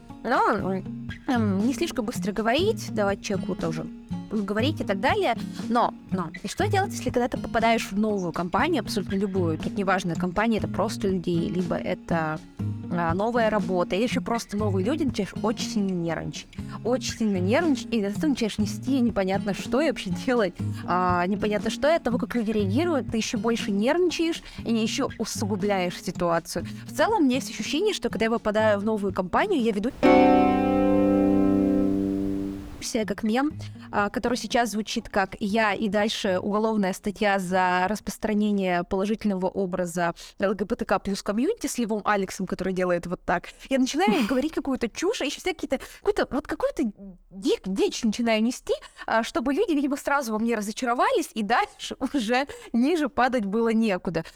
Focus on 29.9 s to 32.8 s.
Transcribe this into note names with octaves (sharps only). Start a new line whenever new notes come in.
G2 C4 D4 F#4